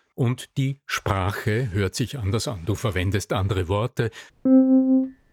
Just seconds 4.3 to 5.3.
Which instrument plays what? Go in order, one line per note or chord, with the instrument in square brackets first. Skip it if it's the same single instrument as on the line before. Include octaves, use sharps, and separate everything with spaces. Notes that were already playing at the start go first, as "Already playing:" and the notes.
[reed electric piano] C4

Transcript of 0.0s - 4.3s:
und die Sprache hört sich anders an. Du verwendest andere Worte,